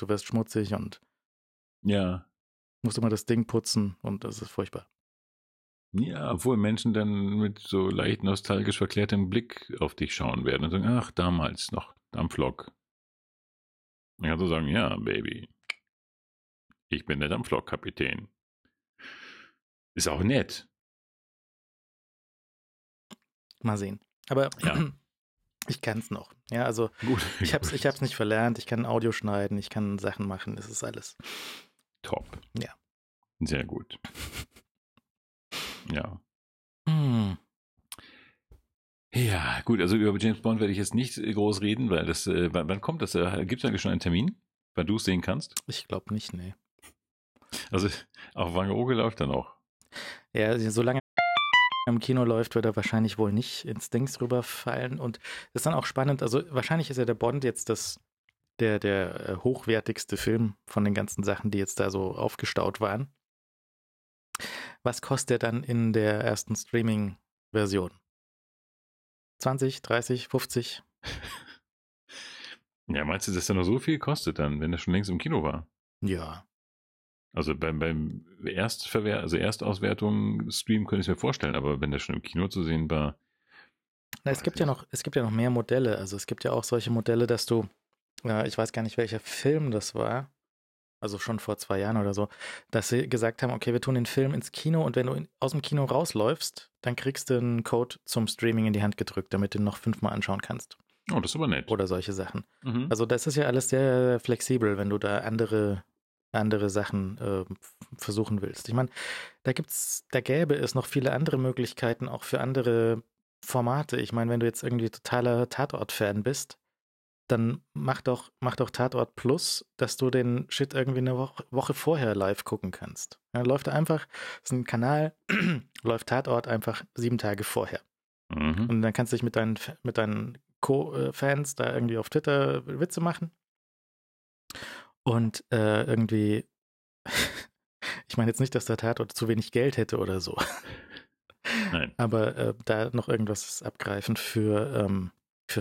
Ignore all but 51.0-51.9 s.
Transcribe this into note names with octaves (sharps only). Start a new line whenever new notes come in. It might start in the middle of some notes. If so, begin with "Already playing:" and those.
F5
D6
B5
C6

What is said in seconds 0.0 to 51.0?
du wirst schmutzig und Ja. musst immer das Ding putzen und das ist furchtbar. Ja, obwohl Menschen dann mit so leicht nostalgisch verklärtem Blick auf dich schauen werden und sagen, ach, damals noch, Dampflok. Man kann so sagen, ja, Baby. Ich bin der Dampflok-Kapitän. Ist auch nett. Mal sehen. Aber Ja. ich kann es noch. Ja, also Gut. ich hab's, ich hab's nicht verlernt. Ich kann Audio schneiden, ich kann Sachen machen. Das ist alles. Top. Ja. Sehr gut. Ja. Hm. Ja, gut, also über James Bond werde ich jetzt nicht äh, groß reden, weil das, äh, wann, wann kommt das? Äh, Gibt es eigentlich schon einen Termin, wann du es sehen kannst? Ich glaube nicht, nee. Also auf Wangerooge läuft er noch. Ja, solange